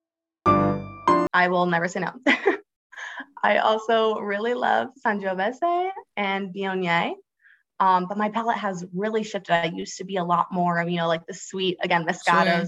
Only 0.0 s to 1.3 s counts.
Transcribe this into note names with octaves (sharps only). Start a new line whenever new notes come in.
G1 G2 F3 D4 D6
F3 D4 C6